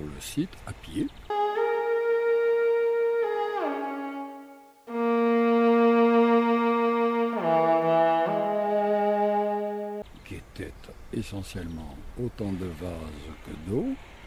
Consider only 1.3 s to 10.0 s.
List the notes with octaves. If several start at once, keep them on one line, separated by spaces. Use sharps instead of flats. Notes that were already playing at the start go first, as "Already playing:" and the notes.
Already playing: G#4
A#4
G#4
C#4
A#3
E3
E3
G#3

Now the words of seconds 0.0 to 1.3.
le site à pied,